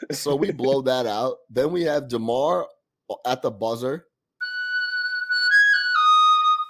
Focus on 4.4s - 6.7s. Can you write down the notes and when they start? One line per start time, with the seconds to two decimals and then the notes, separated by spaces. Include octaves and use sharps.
4.41 F#6
5.29 F#6
5.50 G#6
5.73 F#6
5.95 D#6